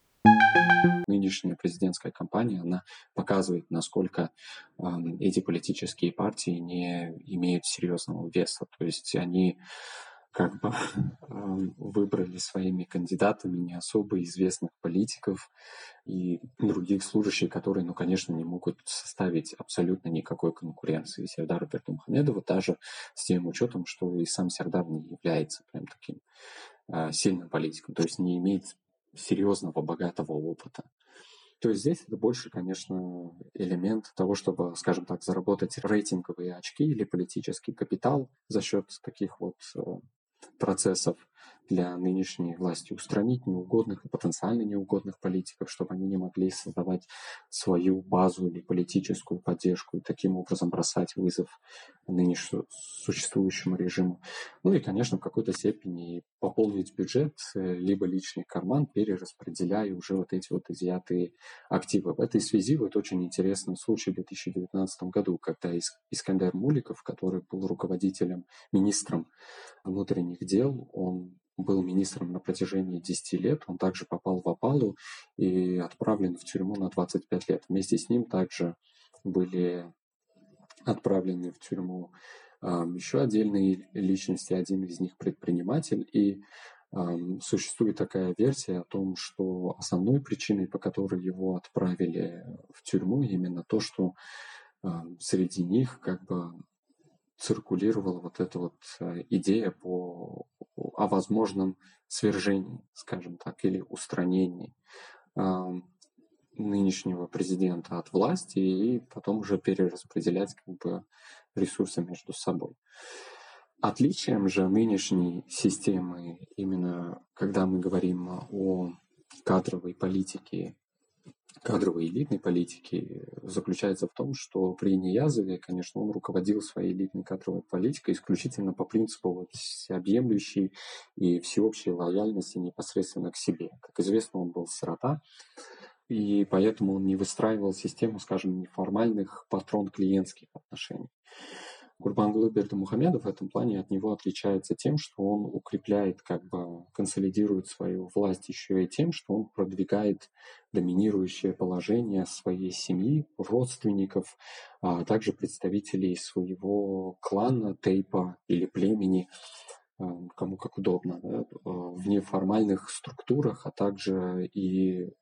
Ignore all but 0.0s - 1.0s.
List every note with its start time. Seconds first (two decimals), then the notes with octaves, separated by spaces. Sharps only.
0.25 A2 G#5
0.40 G5
0.55 F3 G#5
0.70 G5
0.84 F3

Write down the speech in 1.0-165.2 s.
нынешняя президентская кампания, она показывает, насколько э, эти политические партии не имеют серьезного веса. То есть они как бы выбрали своими кандидатами не особо известных политиков и других служащих, которые, ну, конечно, не могут составить абсолютно никакой конкуренции Сердару Бердумхамедову, даже с тем учетом, что и сам Сердар не является прям таким э, сильным политиком, то есть не имеет серьезного, богатого опыта. То есть здесь это больше, конечно, элемент того, чтобы, скажем так, заработать рейтинговые очки или политический капитал за счет таких вот э, процессов для нынешней власти устранить неугодных и потенциально неугодных политиков, чтобы они не могли создавать свою базу или политическую поддержку и таким образом бросать вызов нынешнему существующему режиму. Ну и, конечно, в какой-то степени пополнить бюджет, э, либо личный карман, перераспределяя уже вот эти вот изъятые активы. В этой связи вот очень интересный случай в 2019 году, когда Искандер Муликов, который был руководителем, министром внутренних дел, он был министром на протяжении 10 лет. Он также попал в опалу и отправлен в тюрьму на 25 лет. Вместе с ним также были отправлены в тюрьму э, еще отдельные личности, один из них предприниматель. И э, существует такая версия о том, что основной причиной, по которой его отправили в тюрьму, именно то, что э, среди них как бы циркулировала вот эта вот э, идея по, о возможном свержении, скажем так, или устранении э, нынешнего президента от власти и потом уже перераспределять как бы ресурсы между собой. Отличием же нынешней системы, именно когда мы говорим о кадровой политике кадровой элитной политики заключается в том, что при Ниязове, конечно, он руководил своей элитной кадровой политикой исключительно по принципу вот всеобъемлющей и всеобщей лояльности непосредственно к себе. Как известно, он был сирота, и поэтому он не выстраивал систему, скажем, неформальных патрон-клиентских отношений. Гурбангулы Бердымухамедов в этом плане от него отличается тем, что он укрепляет, как бы консолидирует свою власть еще и тем, что он продвигает доминирующее положение своей семьи, родственников, а также представителей своего клана, тейпа или племени, кому как удобно, да, э, в неформальных структурах, а также и